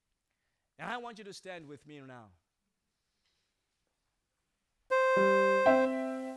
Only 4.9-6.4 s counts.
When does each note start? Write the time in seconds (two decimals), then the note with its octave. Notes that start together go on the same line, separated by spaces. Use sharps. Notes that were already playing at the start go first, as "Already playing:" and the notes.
4.91 C5
5.16 G3
5.66 C4 E5 G5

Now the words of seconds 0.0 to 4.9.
And I want you to stand with me now.